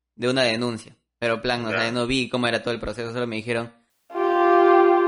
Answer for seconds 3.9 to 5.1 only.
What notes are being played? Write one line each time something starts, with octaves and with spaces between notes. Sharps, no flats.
F4 G4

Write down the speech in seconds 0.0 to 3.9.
de una denuncia. Pero plan, o sea, no vi cómo era todo el proceso, solo me dijeron,